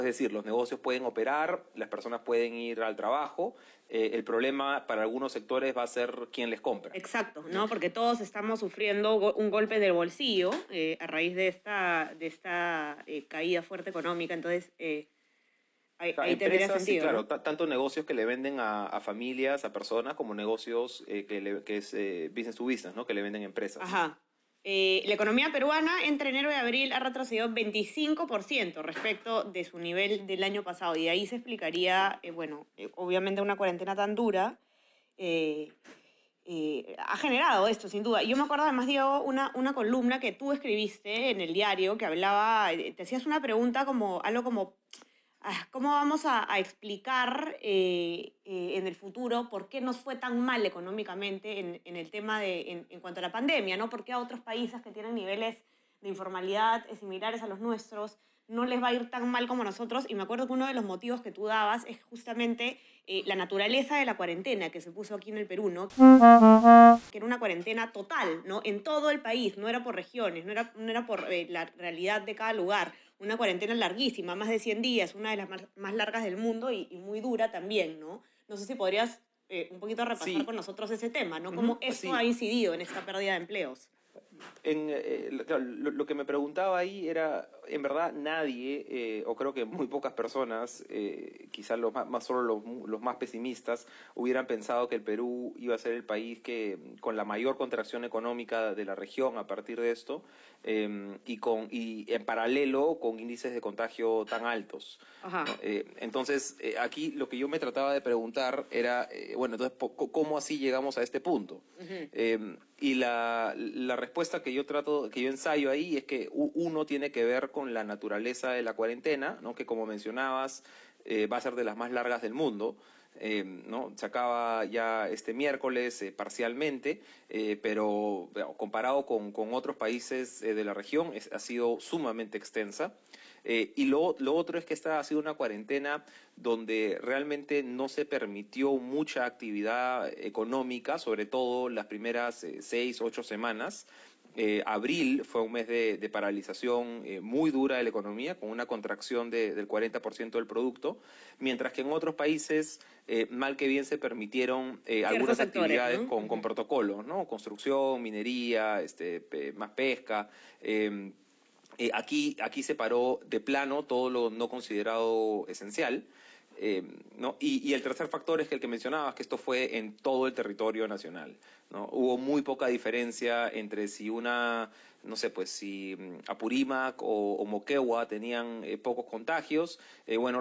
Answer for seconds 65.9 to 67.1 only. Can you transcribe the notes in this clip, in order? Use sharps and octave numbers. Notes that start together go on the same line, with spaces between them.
C4
A#3
A3
A#3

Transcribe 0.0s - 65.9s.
Es decir, los negocios pueden operar, las personas pueden ir al trabajo, eh, el problema para algunos sectores va a ser quién les compra. Exacto, ¿no? Porque todos estamos sufriendo un golpe del bolsillo eh, a raíz de esta, de esta eh, caída fuerte económica, entonces... Eh, Ahí, o sea, ahí empresas, sentido, sí, claro, ¿no? tanto negocios que le venden a, a, familias, a personas, como negocios que, le, que, es business to business, ¿no? Que le venden a empresas. Ajá. Eh, la economía peruana entre enero y abril ha retrocedido 25% respecto de su nivel del año pasado y ahí se explicaría, eh, bueno, eh, obviamente una cuarentena tan dura eh, eh, ha generado esto, sin duda. Yo me acuerdo además, Diego, una, una columna que tú escribiste en el diario que hablaba, eh, te hacías una pregunta como algo como ¿Cómo vamos a, a explicar eh, eh, en el futuro por qué nos fue tan mal económicamente en, en el tema de, en, en, cuanto a la pandemia? ¿no? ¿Por qué a otros países que tienen niveles de informalidad similares a los nuestros, no les va a ir tan mal como nosotros. Y me acuerdo que uno de los motivos que tú dabas es justamente eh, la naturaleza de la cuarentena que se puso aquí en el Perú, ¿no?